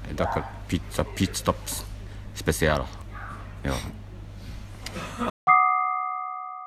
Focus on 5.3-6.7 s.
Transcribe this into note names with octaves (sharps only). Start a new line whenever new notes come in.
F#5 D6 D#6 C7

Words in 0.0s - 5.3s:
tackar pizza pitstops special. Joo. Okei,